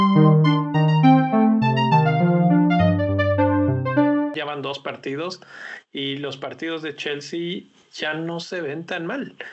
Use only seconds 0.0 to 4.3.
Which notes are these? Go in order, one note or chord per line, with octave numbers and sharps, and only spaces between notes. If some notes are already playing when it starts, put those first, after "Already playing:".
Already playing: G3 C6
D#3
D4 C6
D#3 A#5
A#5
C4 G5
A3
C3 A5
A#5
D#3 A5
F5
F3
D4
F5
G2 D#5
D5
G2
D5
D4 C5
C3
C5
D4 D5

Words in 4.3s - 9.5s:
Ya van dos partidos y los partidos de Chelsea ya no se ven tan mal.